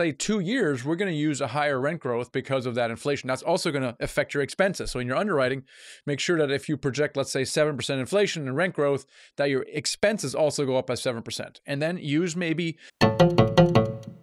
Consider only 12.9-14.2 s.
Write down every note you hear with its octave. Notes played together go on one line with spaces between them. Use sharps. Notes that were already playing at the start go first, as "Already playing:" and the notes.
A2 A5
F3
A2
F3
A2